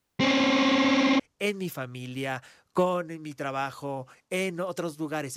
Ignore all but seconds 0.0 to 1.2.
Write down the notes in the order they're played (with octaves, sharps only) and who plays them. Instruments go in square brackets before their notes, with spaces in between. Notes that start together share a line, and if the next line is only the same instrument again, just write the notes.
[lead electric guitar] C4 C#4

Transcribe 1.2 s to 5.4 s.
en mi familia, con mi trabajo, en otros lugares.